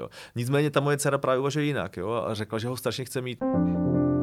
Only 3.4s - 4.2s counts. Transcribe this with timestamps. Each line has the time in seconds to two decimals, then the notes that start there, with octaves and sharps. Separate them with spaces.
3.41 C4
3.53 F2 D4
3.74 D4
3.85 C3 F3
3.94 D4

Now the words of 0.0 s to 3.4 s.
Jo. Nicméně ta moje dcera právě uvažuje jinak jo, a řekla, že ho strašně chce mít.